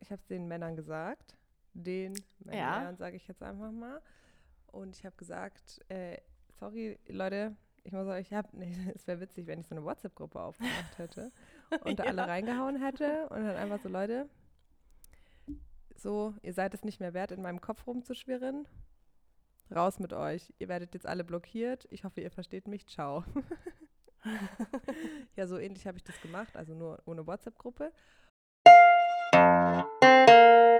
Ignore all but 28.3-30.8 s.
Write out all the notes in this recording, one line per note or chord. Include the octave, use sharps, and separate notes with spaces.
F5
F2
C4
A#3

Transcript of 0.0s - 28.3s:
Ich habe es den Männern gesagt. Den Ja. Männern sage ich jetzt einfach mal. Und ich habe gesagt, äh, sorry, Leute, ich muss euch, ich habe, nee, es wäre witzig, wenn ich so eine WhatsApp-Gruppe aufgemacht hätte und da alle reingehauen hätte und dann einfach so, Leute, so, ihr seid es nicht mehr wert, in meinem Kopf rumzuschwirren. Raus mit euch. Ihr werdet jetzt alle blockiert. Ich hoffe, ihr versteht mich. Ciao. ja, so ähnlich habe ich das gemacht, also nur ohne WhatsApp-Gruppe.